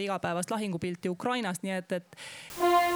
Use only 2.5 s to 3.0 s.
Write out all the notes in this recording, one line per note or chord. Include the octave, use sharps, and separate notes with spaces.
F4